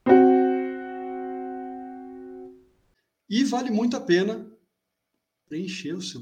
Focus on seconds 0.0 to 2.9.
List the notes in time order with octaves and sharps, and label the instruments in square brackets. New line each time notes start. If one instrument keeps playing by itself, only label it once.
[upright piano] C4 F#4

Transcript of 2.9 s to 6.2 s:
e vale muito a pena preencher o seu.